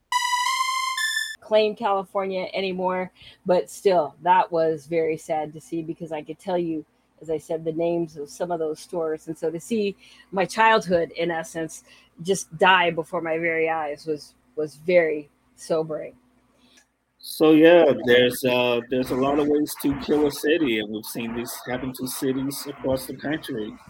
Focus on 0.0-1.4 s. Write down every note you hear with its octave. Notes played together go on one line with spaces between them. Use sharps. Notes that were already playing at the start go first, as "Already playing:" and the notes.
B5
C6
A6